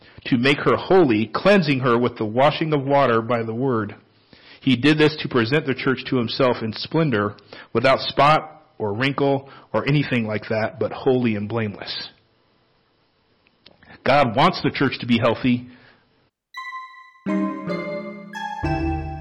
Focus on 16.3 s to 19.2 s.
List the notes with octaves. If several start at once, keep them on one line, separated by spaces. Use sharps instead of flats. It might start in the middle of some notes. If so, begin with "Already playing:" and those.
C6 B6
G3 C#4 D#4 C6
F3 G#3 D5 C7
G#5 A5 G#6
G1 D#2 D3 E4 G5 E7